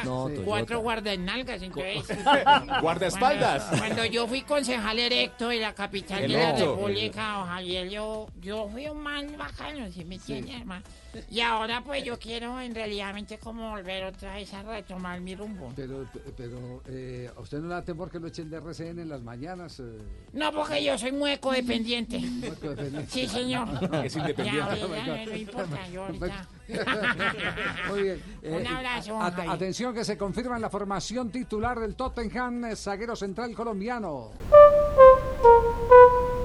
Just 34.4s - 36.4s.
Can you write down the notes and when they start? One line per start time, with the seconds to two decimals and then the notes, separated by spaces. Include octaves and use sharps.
34.53 D5
34.99 C5
35.44 A#4
35.90 B4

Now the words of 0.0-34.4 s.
No, Toyota. Cuatro guardanalgas, entonces. Guardaespaldas. Cuando, cuando yo fui concejal erecto de la capital de la. República, don Javier, yo, yo fui un man bacano, ¿sí me entiende, hermano? Y ahora, pues, yo quiero, en realidad, como volver otra vez a retomar mi rumbo. Pero, pero eh, ¿a usted no le da temor que lo echen de RCN en las mañanas? eh? No, porque yo soy muy ecodependiente. ecodependiente. Sí, señor. Es independiente. Ya, ya, no importa, yo ahorita. Muy bien. Eh, Un abrazo, at- Javi. atención que se confirma en la formación titular del Tottenham, eh, zaguero central colombiano.